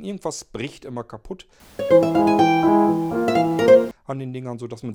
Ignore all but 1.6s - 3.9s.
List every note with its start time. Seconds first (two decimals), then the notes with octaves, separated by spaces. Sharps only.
1.79 C#5
1.90 E3 C5
2.03 E5
2.14 G#3 E4 F5
2.27 G#5
2.39 E3 G5
2.63 G#3 E4
2.87 E3
3.11 A#3 F4
3.28 E5
3.35 E3 F5
3.59 A#3 F4 A#4
3.68 C5